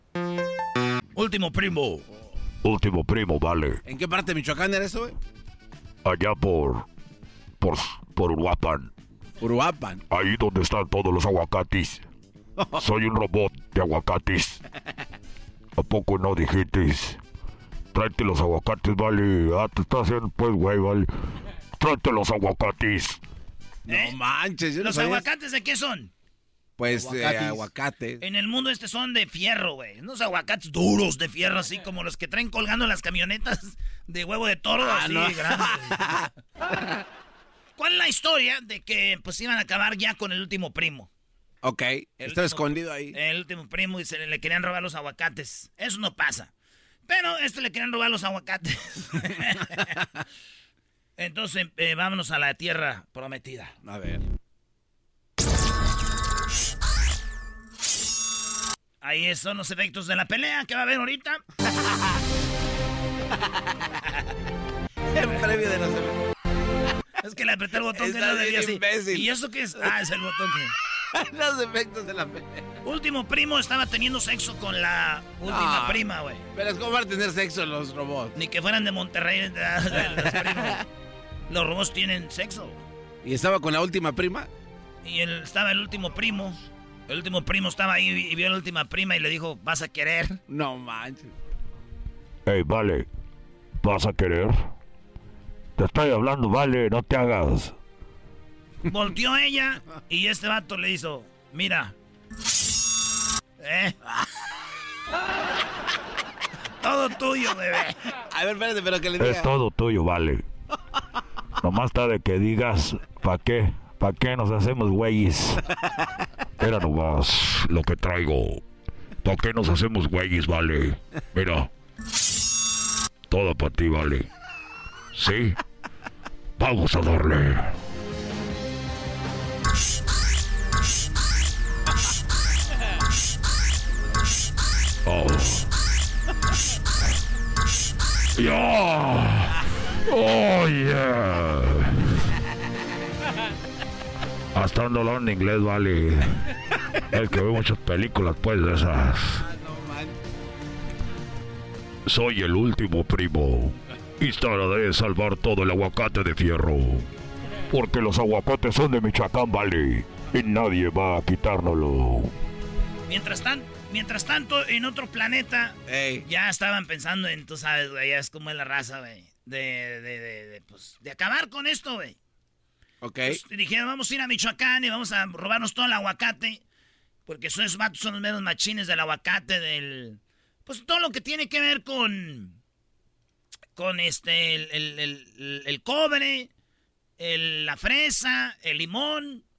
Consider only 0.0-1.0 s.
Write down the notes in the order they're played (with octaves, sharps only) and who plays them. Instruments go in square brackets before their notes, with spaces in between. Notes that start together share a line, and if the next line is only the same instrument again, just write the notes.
[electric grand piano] F3
C5
A5
B2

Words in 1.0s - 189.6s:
Último primo. Último primo, vale. ¿En qué parte de Michoacán era eso, güey? Allá por. por. por Uruapan. Uruapan. Ahí donde están todos los aguacates. Soy un robot de aguacates. ¿A poco no dijiste? Tráete los aguacates, vale. Ah, te estás haciendo, pues, güey, vale. Tráete los aguacates. No manches, yo no ¿Los sabía. aguacates de qué son? Pues eh, Aguacates. aguacate. En el mundo este son de fierro, güey. Unos aguacates duros de fierro, así como los que traen colgando las camionetas de huevo de toro, Ah, así no. grandes. ¿Cuál es la historia de que pues iban a acabar ya con el último primo? Ok, El está último- escondido ahí. El último primo y se le, le querían robar los aguacates. Eso no pasa. Pero este le querían robar los aguacates. Entonces, eh, vámonos a la tierra prometida. A ver. Ahí son los efectos de la pelea que va a haber ahorita. El premio de los Es que le apreté el botón que Está no debía así. ¿Y eso qué es? Ah, es el botón que... los efectos de la pelea. Último primo estaba teniendo sexo con la última Ah. prima, güey. Pero ¿cómo van a tener sexo los robots? Ni que fueran de Monterrey. los, primos. Los robots tienen sexo. ¿Y estaba con la última prima? Y él, estaba el último primo. El último primo estaba ahí y vio a la última prima y le dijo, ¿vas a querer? No manches. Ey, vale, ¿vas a querer? Te estoy hablando, vale, no te hagas. Volteó ella y este vato le hizo, mira. ¿Eh? todo tuyo, bebé. A ver, espérate, pero que le diga. Es todo tuyo, vale. Nomás está de que digas, ¿pa' qué? ¿Pa' qué nos hacemos güeyes? Era nomás lo que traigo. ¿Pa' qué nos hacemos güeyes, vale? Mira. Todo para ti, vale. ¿Sí? Vamos a darle. Oh. Yeah. Oh, yeah. Hasta un dolor en inglés, vale. El que ve muchas películas, pues, de esas. Soy el último primo. Y trataré de salvar todo el aguacate de fierro. Porque los aguacates son de Michoacán, vale. Y nadie va a quitárnoslo. Mientras, tan, mientras tanto, en otro planeta, ya estaban pensando en, tú sabes, güey, ya es como es la raza, güey. De, de, de, de, pues, de acabar con esto, güey. Ok. Pues, dijeron, vamos a ir a Michoacán y vamos a robarnos todo el aguacate. Porque esos vatos son los menos machines del aguacate, del... Pues todo lo que tiene que ver con... Con este, el, el, el, el cobre, el, la fresa, el limón.